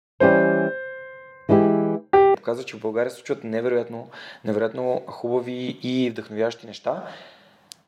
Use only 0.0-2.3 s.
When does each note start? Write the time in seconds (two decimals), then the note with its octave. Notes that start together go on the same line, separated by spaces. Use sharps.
0.20 E3 G3 C#4 G4 C5
1.49 E3 G#3 E4 G4
2.13 G4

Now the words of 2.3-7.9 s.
показва, че в България се случват невероятно, невероятно хубави и вдъхновящи неща.